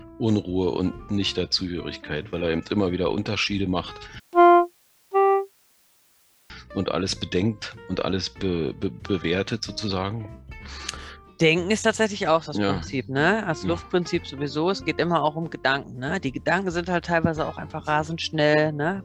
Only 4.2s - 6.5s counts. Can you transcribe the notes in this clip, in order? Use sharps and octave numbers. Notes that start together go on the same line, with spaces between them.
F4
G4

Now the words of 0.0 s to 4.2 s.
Unruhe und Nicht-Dazugehörigkeit, weil er eben immer wieder Unterschiede macht